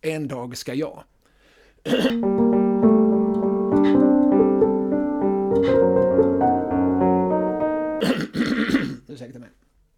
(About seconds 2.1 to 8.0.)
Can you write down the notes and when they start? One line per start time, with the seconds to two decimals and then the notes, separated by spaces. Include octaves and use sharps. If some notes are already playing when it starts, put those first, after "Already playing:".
Already playing: A#3
2.23 G3
2.38 A#3
2.53 G3
2.82 G3 A3
3.12 G3
3.42 G3
3.72 G3 D4
3.94 C4
4.02 D4
4.32 G3
4.39 A4
4.61 G3 A4
4.92 D4
5.21 G3
5.51 F#2 A#4
5.68 C5
5.74 A#4
5.81 F#3
5.96 C5
6.11 F#2
6.18 A4
6.41 D#4 F#5
6.71 F#2
7.01 F#3
7.30 D#4
7.60 D#4